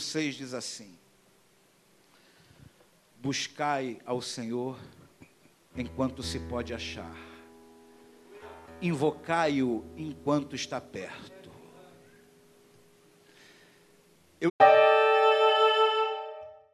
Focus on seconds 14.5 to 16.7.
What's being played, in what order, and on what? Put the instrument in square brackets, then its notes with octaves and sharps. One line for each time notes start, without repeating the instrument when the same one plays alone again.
[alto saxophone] A4 [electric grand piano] D5 D#5 G5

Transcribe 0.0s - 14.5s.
6 diz assim: Buscai ao Senhor enquanto se pode achar, invocai-o enquanto está perto. Eu